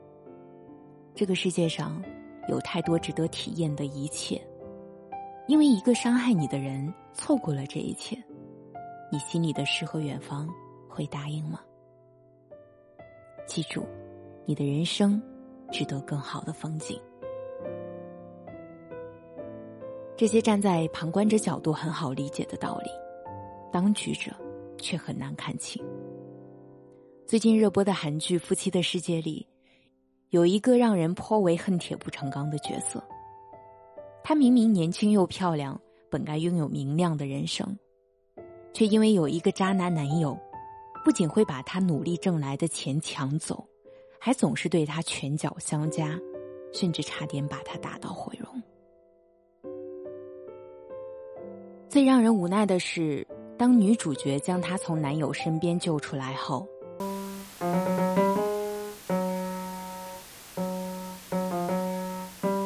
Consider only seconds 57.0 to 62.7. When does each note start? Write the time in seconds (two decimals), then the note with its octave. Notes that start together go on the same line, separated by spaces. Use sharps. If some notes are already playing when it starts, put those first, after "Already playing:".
Already playing: G3
57.61 F3
57.73 F#3
57.86 F#3
57.98 F#3
58.16 G3
58.36 G#3
59.09 F#3
60.57 F#3
61.32 F#3
61.51 F3
61.69 F#3
62.43 G3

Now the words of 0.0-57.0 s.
这个世界上。有太多值得体验的一切，因为一个伤害你的人错过了这一切，你心里的诗和远方会答应吗？记住，你的人生值得更好的风景。这些站在旁观者角度很好理解的道理，当局者却很难看清。最近热播的韩剧《夫妻的世界》里。有一个让人颇为恨铁不成钢的角色，她明明年轻又漂亮，本该拥有明亮的人生，却因为有一个渣男男友，不仅会把她努力挣来的钱抢走，还总是对她拳脚相加，甚至差点把她打到毁容。最让人无奈的是，当女主角将她从男友身边救出来后。